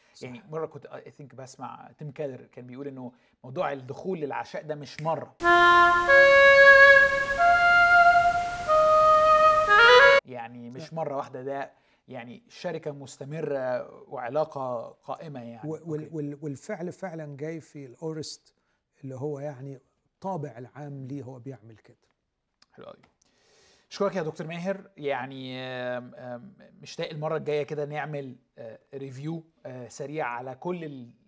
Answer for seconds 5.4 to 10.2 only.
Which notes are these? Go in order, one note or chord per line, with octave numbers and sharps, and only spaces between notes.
F4
C#5
F5
D#5
G#4
A#4
B4
C#5